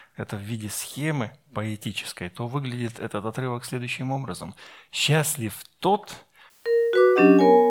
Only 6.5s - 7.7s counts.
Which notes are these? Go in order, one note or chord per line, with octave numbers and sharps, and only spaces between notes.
A#4
F#4 B4 D6
F#3 C#4 D4 G4 D#5 F#5
B3 A#4 C#5 G#5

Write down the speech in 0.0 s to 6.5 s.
это в виде схемы поэтической, то выглядит этот отрывок следующим образом. «Счастлив тот,